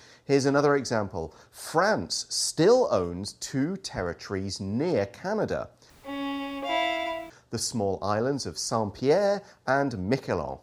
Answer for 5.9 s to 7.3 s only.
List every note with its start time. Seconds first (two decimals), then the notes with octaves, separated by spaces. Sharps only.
6.05 C#4
6.64 E4 F5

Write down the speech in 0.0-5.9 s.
Here's another example France still owns two territories near Canada